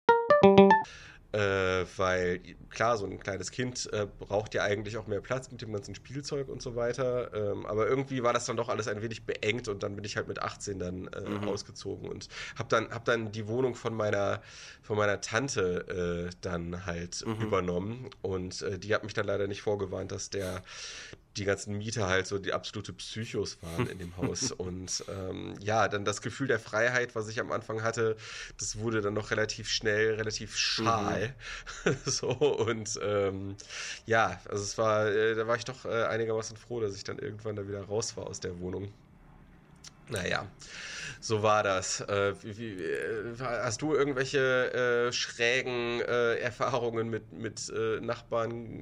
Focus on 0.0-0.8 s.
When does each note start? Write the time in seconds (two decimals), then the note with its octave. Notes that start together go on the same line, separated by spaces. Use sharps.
0.09 A#4
0.30 D5
0.43 G3
0.58 G3
0.70 A5